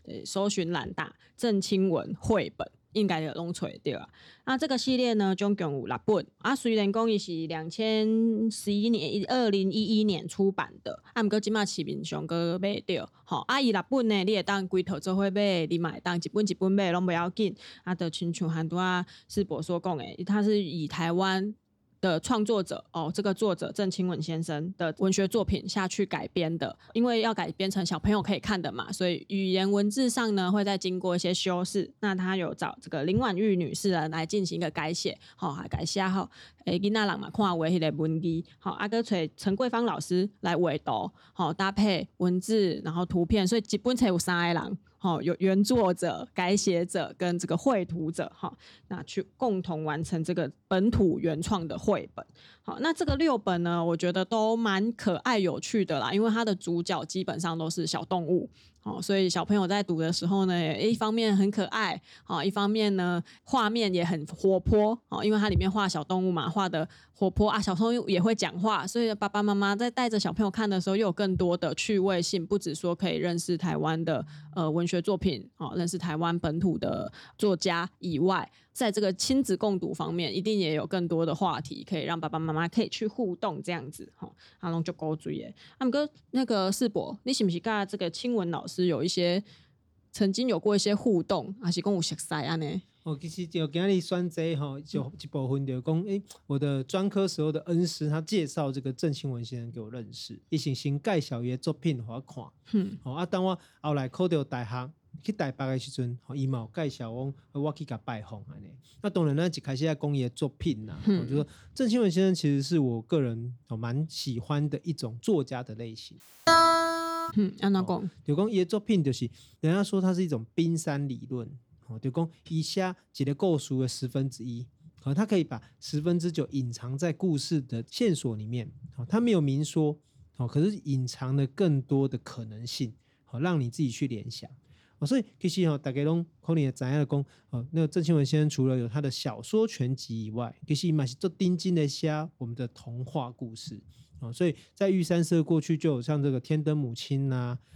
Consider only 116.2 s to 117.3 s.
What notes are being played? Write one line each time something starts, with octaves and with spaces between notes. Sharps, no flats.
E4